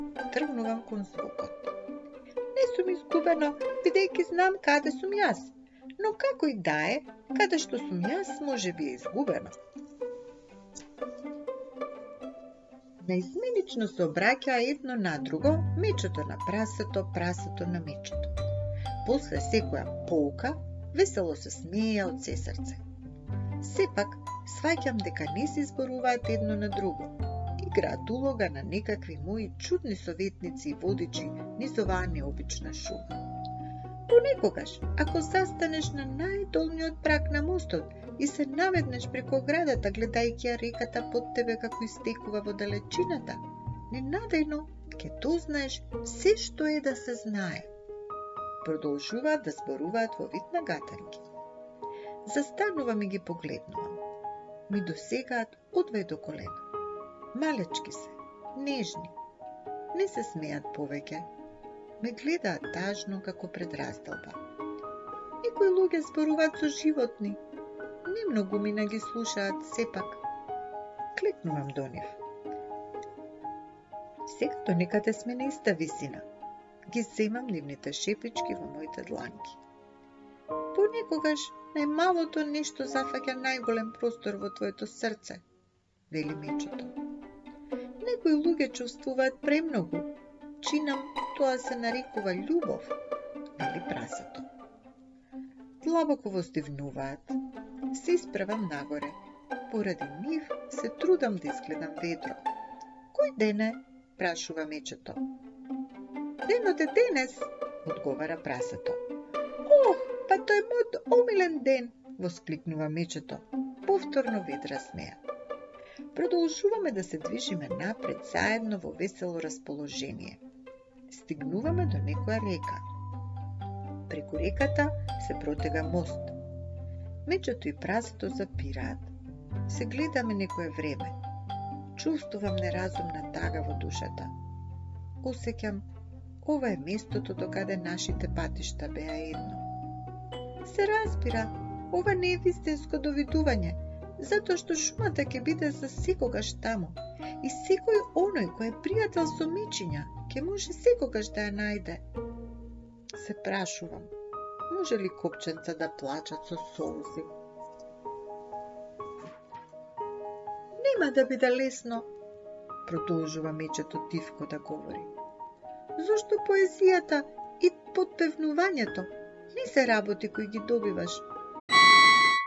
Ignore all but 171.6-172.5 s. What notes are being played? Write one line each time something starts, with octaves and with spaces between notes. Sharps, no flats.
C#6 B6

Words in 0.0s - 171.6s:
Тргнувам кон звукот. Не сум изгубено, бидејќи знам каде сум јас. Но како и да е, каде што сум јас може би е изгубено. Наизменично се обраќа едно на друго мечето на прасето, прасето на мечето. После секоја полка, весело се смеја од се срце. Сепак, сваќам дека не се изборуваат едно на друго. Играат улога на некакви мои чудни советници и водичи низ оваа необична шума. Понекогаш, ако застанеш на најдолниот прак на мостот и се наведнеш преко оградата гледајќи ја реката под тебе како истекува во далечината, ненадејно ќе дознаеш се што е да се знае. Продолжуваат да зборуваат во вид на гатанки. Застанувам и ги погледнувам ми досегаат одвај до колена. Малечки се, нежни. Не се смеат повеќе. Ме гледаат тажно како пред раздалба. Некои луѓе зборуваат со животни. Не многу мина ги слушаат сепак. Кликнувам до нив. Сега до некаде сме на иста висина. Ги земам нивните шепички во моите дланки. Понекогаш најмалото нешто зафаќа најголем простор во твоето срце, вели мечото. Некои луѓе чувствуваат премногу, чинам тоа се нарекува љубов, вели прасето. Длабоко воздивнуваат, се исправам нагоре. Поради нив се трудам да изгледам ведро. Кој ден е? прашува мечето. Денот е денес, одговара прасето. Ох, па тој е мојот омилен ден, воскликнува мечето. Повторно ведра смеа. Продолжуваме да се движиме напред заедно во весело расположение. Стигнуваме до некоја река. Преку реката се протега мост. Мечето и прасето запираат. Се гледаме некое време. Чувствувам неразумна тага во душата. Усеќам, ова е местото до каде нашите патишта беа едно. Се разбира, ова не е вистинско довидување, затоа што шумата ќе биде за секогаш таму и секој оној кој е пријател со мечиња ќе може секогаш да ја најде. Се прашувам, може ли копченца да плачат со солзи? Нема да биде лесно, продолжува мечето тивко да говори. Зошто поезијата и подпевнувањето не се работи кои ги добиваш.